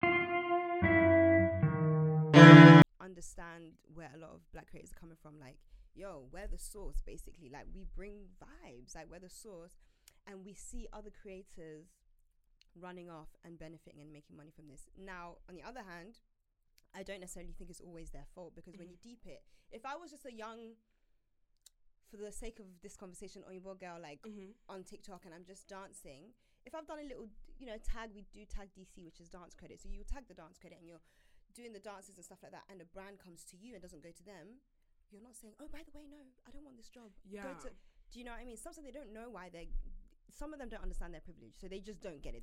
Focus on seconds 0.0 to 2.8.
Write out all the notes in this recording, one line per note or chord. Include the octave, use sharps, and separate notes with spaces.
F4
F#2 E4 E5
D#3
D3 E3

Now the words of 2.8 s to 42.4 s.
understand where a lot of black creators are coming from. Like, yo, we're the source, basically. Like, we bring vibes, like, we're the source. And we see other creators running off and benefiting and making money from this. Now, on the other hand, I don't necessarily think it's always their fault because when Mhm. you deep it, if I was just a young, for the sake of this conversation, Oyinbo girl, like Mm-hmm. on TikTok and I'm just dancing, if I've done a little, you know, tag, we do tag DC, which is dance credit. So you tag the dance credit and you're doing the dances and stuff like that, and a brand comes to you and doesn't go to them, you're not saying, oh, by the way, no, I don't want this job. Yeah. Go to, do you know what I mean? Sometimes they don't know why they're. Some of them don't understand their privilege, so they just don't get it.